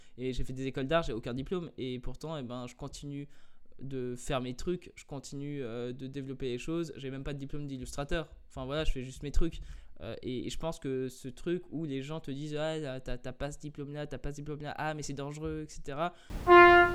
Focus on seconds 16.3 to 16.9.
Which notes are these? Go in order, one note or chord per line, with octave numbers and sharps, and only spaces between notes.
F4